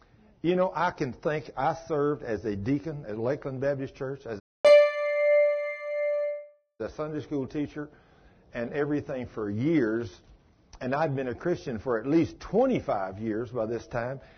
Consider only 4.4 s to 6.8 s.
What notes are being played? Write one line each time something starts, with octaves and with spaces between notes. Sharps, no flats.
D5 C7